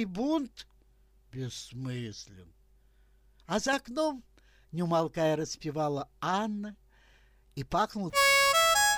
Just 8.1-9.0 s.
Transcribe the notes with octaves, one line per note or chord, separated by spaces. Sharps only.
C#5
E5
G#5